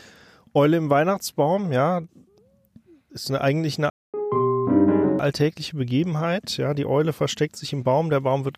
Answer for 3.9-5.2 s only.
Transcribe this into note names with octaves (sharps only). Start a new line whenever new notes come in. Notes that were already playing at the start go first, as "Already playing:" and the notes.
G#4
B2 G4 C6
G2 G3 C4 D#4
F#2 G3 G#3
C#3 F#3